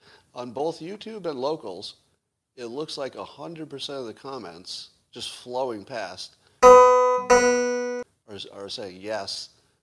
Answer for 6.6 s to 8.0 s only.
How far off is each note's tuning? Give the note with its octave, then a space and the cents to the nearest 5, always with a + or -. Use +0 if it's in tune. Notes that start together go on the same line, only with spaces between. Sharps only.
B3 +25
B3 -10